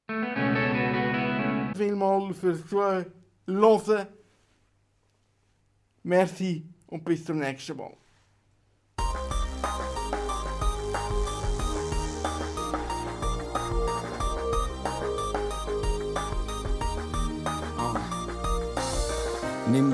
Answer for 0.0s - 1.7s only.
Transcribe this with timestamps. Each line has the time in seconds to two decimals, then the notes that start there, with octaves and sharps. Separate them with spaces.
0.09 A3
0.22 B3
0.36 C#2 B2 A3 C#4
0.55 A4 C#5
0.74 F#4 B4
0.94 F#4 B4
1.14 B3 E4
1.39 A3 C#4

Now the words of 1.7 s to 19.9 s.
vielmals fürs Zuhören. Merci und bis zum nächsten Mal. Nimm